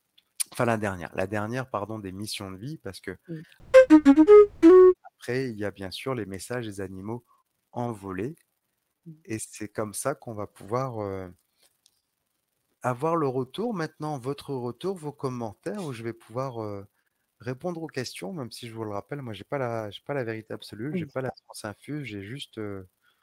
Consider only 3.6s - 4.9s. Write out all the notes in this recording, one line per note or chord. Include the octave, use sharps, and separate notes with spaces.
C5
D#4
C#4
D#4
G#4
E4
F#4